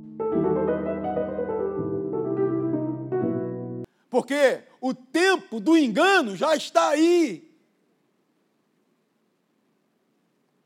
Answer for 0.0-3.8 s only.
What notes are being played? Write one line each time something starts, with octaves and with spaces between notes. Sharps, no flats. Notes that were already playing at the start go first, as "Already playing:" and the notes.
Already playing: D#3 A3
A4
E2 D#3 G3 E4 G4
F#4 A4
A4 C5
B4 D#5
C5 E5
D#5 F#5
B4 D#5
C5
B4
A4
G4 B4
C2 C3 D#3
F#4 A4
E4 G4
E4 G4
E4
E4
D#4
F#4
B2 F#3 B3 E4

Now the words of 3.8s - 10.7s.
Porque o tempo do engano já está aí.